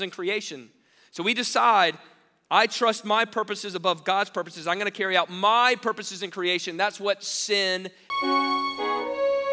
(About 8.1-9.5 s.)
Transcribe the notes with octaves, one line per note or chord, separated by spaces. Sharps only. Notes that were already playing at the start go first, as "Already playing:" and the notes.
Already playing: C#6
C#4 F#4
B3 D#4 G#4
C#5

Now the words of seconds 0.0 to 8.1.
in creation? So we decide, I trust my purposes above God's purposes. I'm going to carry out my purposes in creation. That's what sin